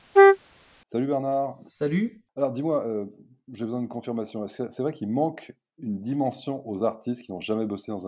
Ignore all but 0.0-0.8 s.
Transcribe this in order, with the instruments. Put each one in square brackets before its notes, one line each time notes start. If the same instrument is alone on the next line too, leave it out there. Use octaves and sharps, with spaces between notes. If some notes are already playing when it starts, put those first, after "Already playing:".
[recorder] G4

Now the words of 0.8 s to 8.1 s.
Salut Bernard. Salut. Alors dis-moi, euh, j'ai besoin de confirmation. Est-ce que c'est vrai qu'il manque une dimension aux artistes qui n'ont jamais bossé dans